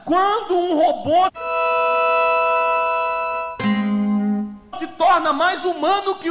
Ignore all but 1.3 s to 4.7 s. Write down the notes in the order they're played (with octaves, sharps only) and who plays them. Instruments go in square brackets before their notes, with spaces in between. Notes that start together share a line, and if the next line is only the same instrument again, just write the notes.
[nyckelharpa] B4 E5
[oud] G#3 C4